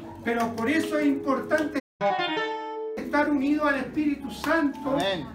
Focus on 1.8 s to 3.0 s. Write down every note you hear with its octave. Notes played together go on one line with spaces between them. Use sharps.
G3
F#4
F4
D#4
A4